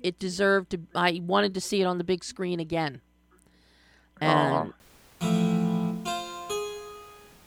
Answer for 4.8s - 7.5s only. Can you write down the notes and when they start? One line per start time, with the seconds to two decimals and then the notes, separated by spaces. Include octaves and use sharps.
5.21 A2 E3 F3
6.06 F4 C5
6.50 G#4